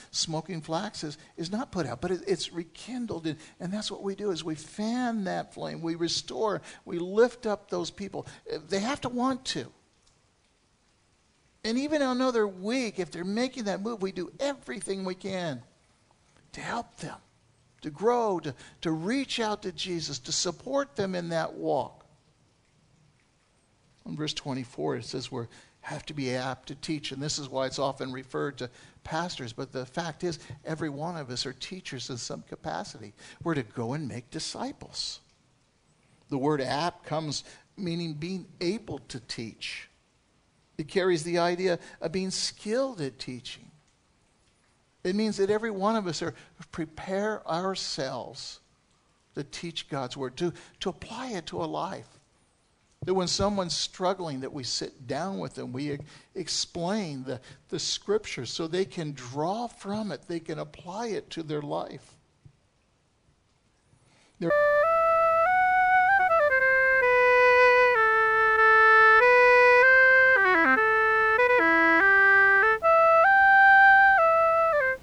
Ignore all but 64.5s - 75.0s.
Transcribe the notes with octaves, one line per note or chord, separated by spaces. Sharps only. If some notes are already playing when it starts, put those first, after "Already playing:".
Already playing: D5
E5
F#5
G5
F#5
E5
D5
C5
C5
B4
A4
A4
B4
C5
G4
F#4
E4
C4
A4
B4
B4
E4
G4
A4
E5
G5
E5
D5
C5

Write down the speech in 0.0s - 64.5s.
smoking flax is, is not put out, but it, it's rekindled. And, and that's what we do is we fan that flame, we restore, we lift up those people. Uh, they have to want to. And even another they're if they're making that move, we do everything we can to help them, to grow, to, to reach out to Jesus, to support them in that walk. In verse 24, it says we have to be apt to teach, and this is why it's often referred to pastors. But the fact is, every one of us are teachers in some capacity. We're to go and make disciples. The word apt comes meaning being able to teach. It carries the idea of being skilled at teaching. It means that every one of us are prepare ourselves to teach God's word, to, to apply it to a life. That when someone's struggling, that we sit down with them, we explain the, the scripture so they can draw from it, they can apply it to their life. There